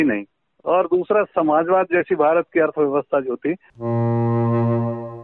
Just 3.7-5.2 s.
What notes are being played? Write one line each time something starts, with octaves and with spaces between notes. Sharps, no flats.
A#2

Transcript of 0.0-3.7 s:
नहीं। और दूसरा, समाजवाद जैसी भारत की अर्थव्यवस्था जो थी,